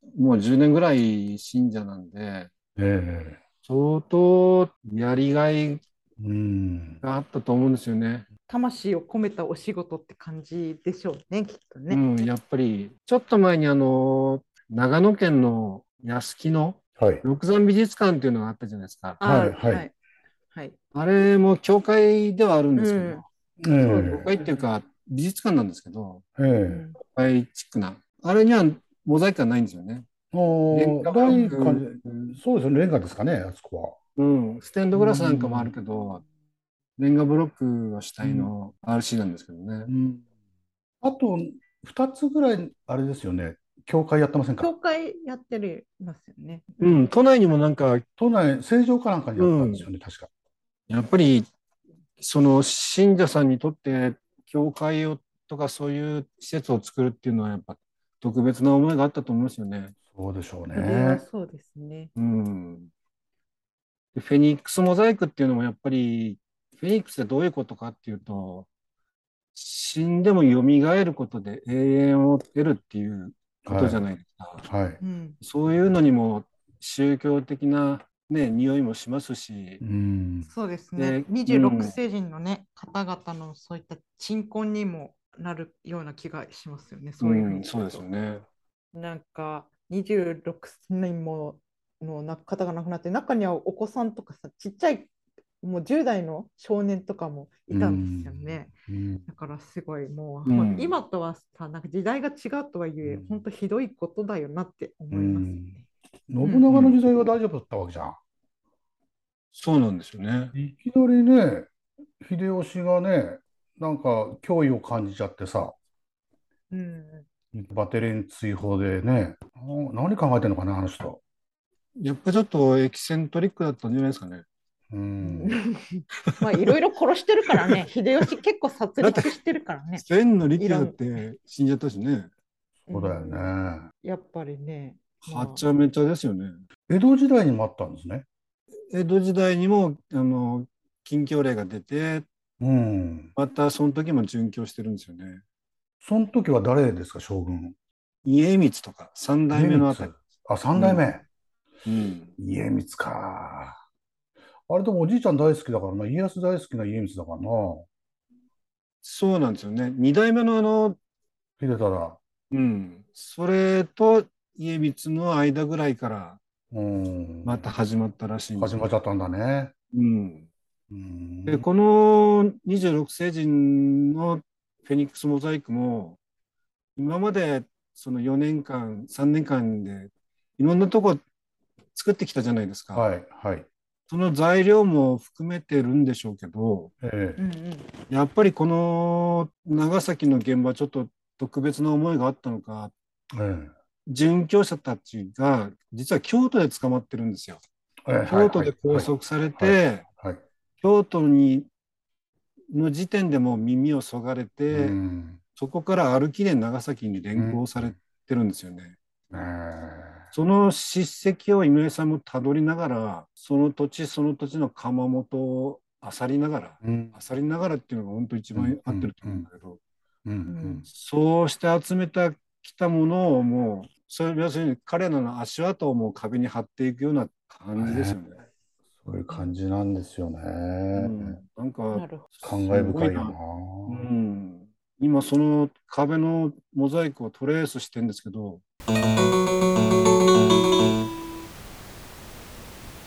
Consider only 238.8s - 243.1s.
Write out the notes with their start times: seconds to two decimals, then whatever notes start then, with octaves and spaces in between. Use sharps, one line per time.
238.88 A2
238.95 D#5
239.03 A2
239.17 F#3 B4
239.32 F#3
239.47 F#3
239.62 F#3
239.76 A2
239.91 F#3
240.05 F#3 A4
240.20 F#3
240.28 F#4
240.35 A2
240.50 F#3 E4
240.64 F#3
240.72 E4
240.79 A2